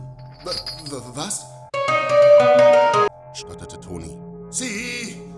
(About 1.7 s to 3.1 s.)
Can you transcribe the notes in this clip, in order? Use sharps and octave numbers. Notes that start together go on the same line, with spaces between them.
C#5
D#4
D5
D5
B3
D#4
A#4
G#3